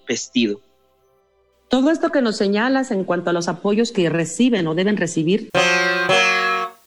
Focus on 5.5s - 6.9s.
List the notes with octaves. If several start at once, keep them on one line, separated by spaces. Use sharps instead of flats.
F3 F#3
F#3 A#3